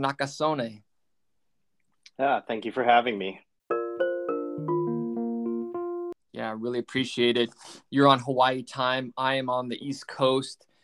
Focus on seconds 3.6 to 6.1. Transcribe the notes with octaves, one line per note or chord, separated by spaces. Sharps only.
F4 A#4 D5
F4 C5
D4 A#4
D#3
F4
A#3
A#3
F4
F4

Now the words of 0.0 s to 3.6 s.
Nakasone. Yeah, thank you for having me.